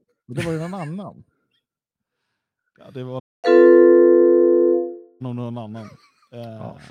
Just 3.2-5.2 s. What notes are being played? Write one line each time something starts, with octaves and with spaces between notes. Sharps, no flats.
C4 F4 A4 B4 F5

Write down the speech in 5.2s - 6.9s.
nog någon annan. Eh, ja,